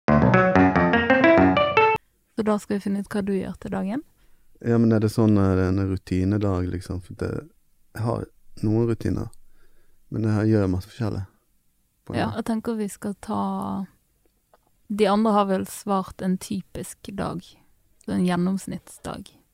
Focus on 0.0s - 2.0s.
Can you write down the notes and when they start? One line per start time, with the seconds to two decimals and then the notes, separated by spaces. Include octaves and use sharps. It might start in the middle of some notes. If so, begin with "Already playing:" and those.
0.08 D2
0.22 B1
0.34 F#3
0.55 F#2
0.76 F2
0.93 A#3
1.10 C4
1.24 E4
1.38 F#2
1.57 D5
1.77 A4